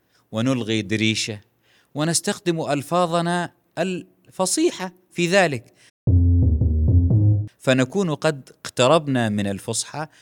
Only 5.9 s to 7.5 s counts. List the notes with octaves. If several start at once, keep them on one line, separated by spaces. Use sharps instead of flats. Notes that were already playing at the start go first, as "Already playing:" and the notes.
F2
D#2
D#2
F2
G#2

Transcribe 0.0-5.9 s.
ونلغي دريشة ونستخدم ألفاظنا الفصيحة في ذلك.